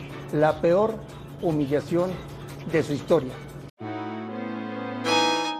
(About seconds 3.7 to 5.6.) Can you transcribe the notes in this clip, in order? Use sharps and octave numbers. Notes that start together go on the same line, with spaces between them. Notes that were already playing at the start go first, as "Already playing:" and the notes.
A2 D#4 E4 F#4
B3 C#4 C5
E3 D#4 G#5